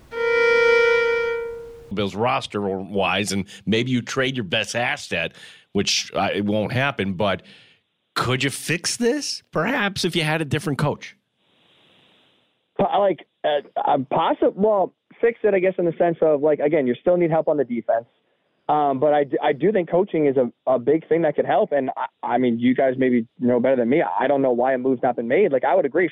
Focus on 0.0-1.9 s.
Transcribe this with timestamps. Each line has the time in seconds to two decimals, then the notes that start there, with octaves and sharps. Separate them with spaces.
0.16 A#4 B4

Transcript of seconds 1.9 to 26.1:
Bills roster wise, and maybe you trade your best asset, which uh, it won't happen, but could you fix this perhaps if you had a different coach? Like, uh, uh, possible. Well, fix it, I guess, in the sense of like, again, you still need help on the defense. Um, but I, I do think coaching is a, a big thing that could help. And I, I mean, you guys maybe know better than me. I don't know why a move's not been made. Like, I would agree.